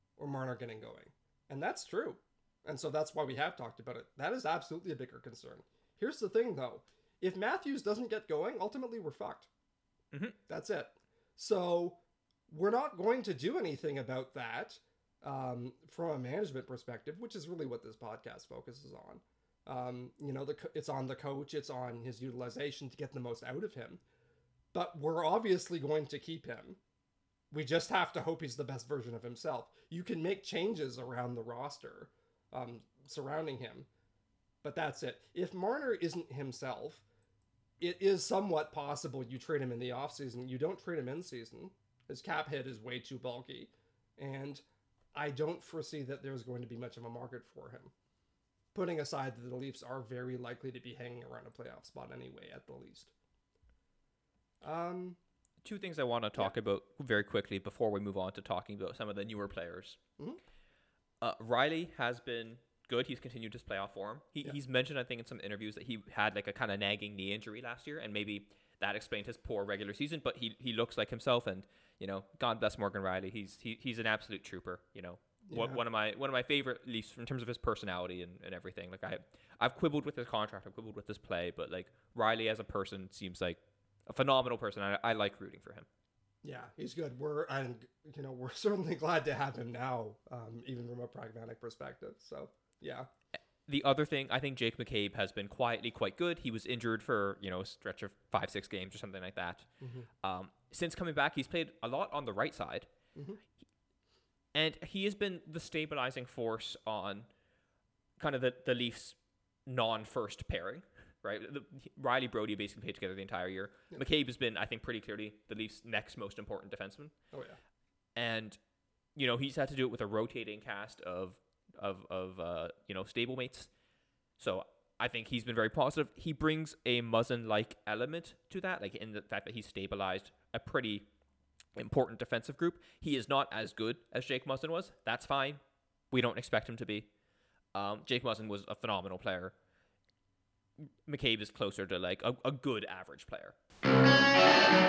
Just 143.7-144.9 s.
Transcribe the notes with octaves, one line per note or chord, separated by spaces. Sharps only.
C2
C#4
F#3 E5
D#4 A5
F#3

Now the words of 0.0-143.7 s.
or Marner getting going? And that's true. And so that's why we have talked about it. That is absolutely a bigger concern. Here's the thing, though if Matthews doesn't get going, ultimately we're fucked. That's it. So we're not going to do anything about that um, from a management perspective, which is really what this podcast focuses on. Um, you know, the it's on the coach, it's on his utilization to get the most out of him. But we're obviously going to keep him. We just have to hope he's the best version of himself. You can make changes around the roster um, surrounding him, but that's it. If Marner isn't himself, it is somewhat possible you trade him in the offseason. You don't trade him in season. His cap hit is way too bulky. And I don't foresee that there's going to be much of a market for him. Putting aside that the Leafs are very likely to be hanging around a playoff spot anyway, at the least. Um, two things I want to talk about very quickly before we move on to talking about some of the newer players. Uh, Rielly has been good. He's continued his playoff form. He, He's mentioned, I think, in some interviews that he had like a kind of nagging knee injury last year, and maybe that explained his poor regular season. But he he looks like himself, and you know, God bless Morgan Rielly. He's he, he's an absolute trooper. You know, one, Yeah. one of my one of my favorite Leafs in terms of his personality and, and everything. Like I I've quibbled with his contract, I've quibbled with his play, but like Rielly as a person seems like a phenomenal person. I, I like rooting for him. Yeah, he's good. We're and you know we're certainly glad to have him now, um, even from a pragmatic perspective. So yeah, the other thing, I think Jake McCabe has been quietly quite good. He was injured for you know a stretch of five, six games or something like that. Mm-hmm. Um, since coming back, he's played a lot on the right side, mm-hmm. and he has been the stabilizing force on kind of the the Leafs non-first pairing. Right, the, Rielly Brodie basically played together the entire year. Yeah. McCabe has been, I think, pretty clearly the Leafs' next most important defenseman. Oh yeah, and you know he's had to do it with a rotating cast of of of uh, you know stablemates. So I think he's been very positive. He brings a Muzzin like element to that, like in the fact that he's stabilized a pretty important defensive group. He is not as good as Jake Muzzin was. That's fine. We don't expect him to be. Um, Jake Muzzin was a phenomenal player. McCabe is closer to like a, a good average player.